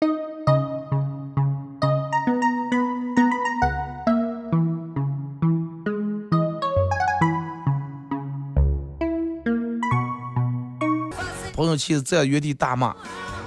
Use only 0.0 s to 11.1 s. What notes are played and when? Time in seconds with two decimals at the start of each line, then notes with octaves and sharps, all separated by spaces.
0.02 D#4 D#5
0.47 C#3 D#5
0.92 C#3
1.37 C#3
1.82 C#3 D#5
2.13 A#5
2.27 B3
2.42 A#5
2.72 B3 B5
3.17 B3 A#5
3.31 B5
3.45 A#5
3.62 C#2 F#5
4.07 A#3 E5
4.52 E3
4.96 C#3
5.42 E3
5.86 G#3
6.32 E3 D#5
6.62 C#5
6.76 F#2
6.91 G#5
7.00 F#5
7.08 G#5
7.21 E3 B5
7.67 C#3
8.11 C#3
8.57 C#2
9.01 E4
9.46 A#3
9.83 B5
9.91 B2 C#6
10.36 B2
10.81 D#4 C#6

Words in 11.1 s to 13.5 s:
朋友气得在原地大骂。